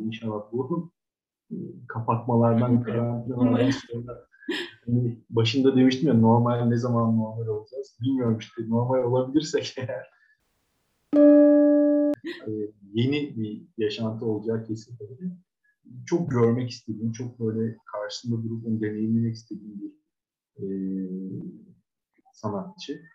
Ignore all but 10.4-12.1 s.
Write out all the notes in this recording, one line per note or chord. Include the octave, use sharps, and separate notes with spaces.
D4 D5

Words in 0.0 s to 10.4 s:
İnşallah bu kapatmalardan, karantinalardan sonra hani başında demiştim ya normal ne zaman normal olacağız bilmiyorum işte normal olabilirsek eğer